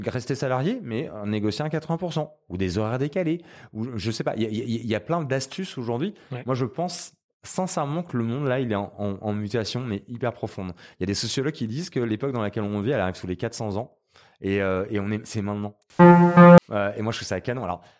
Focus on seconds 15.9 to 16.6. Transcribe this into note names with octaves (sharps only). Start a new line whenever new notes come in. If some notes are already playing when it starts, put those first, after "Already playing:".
F3
F3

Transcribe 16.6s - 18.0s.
Euh, et moi je trouve ça canon. Alors